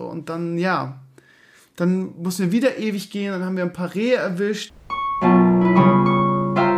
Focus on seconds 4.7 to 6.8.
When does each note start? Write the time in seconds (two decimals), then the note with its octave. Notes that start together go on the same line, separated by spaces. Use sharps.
4.90 C#6
5.21 F#2 B2 F4 A5
5.61 E4 B4
5.75 C#3 G3 B5 C#6 D#6
6.06 C#6
6.56 F4 C5 E5 F5 G5 A#5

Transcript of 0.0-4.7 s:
Und dann, ja, dann mussten wir wieder ewig gehen. Dann haben wir ein paar Rehe erwischt.